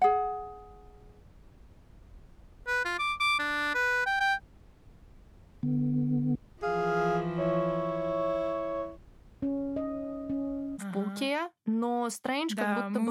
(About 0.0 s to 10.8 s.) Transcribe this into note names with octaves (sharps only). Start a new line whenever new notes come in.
G#4 F#5
B4
F4
D6
D6
D4
B4
G5
G5
D3 B3
E3 F3 G#4 F5
E4 C#5
C#4
D#5
C#4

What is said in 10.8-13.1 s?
ага. в Пауке, но Стрэндж да, как будто бы